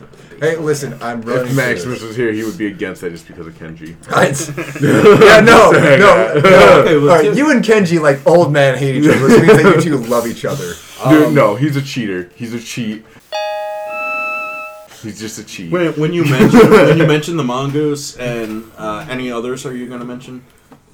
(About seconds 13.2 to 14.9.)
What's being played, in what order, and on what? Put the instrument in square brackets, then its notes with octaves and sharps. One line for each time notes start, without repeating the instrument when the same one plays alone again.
[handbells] D#5 G#5
[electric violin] E6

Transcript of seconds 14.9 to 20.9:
He's just a cheat. when, when you mention when you mention the mongoose and uh, any others, are you going to mention?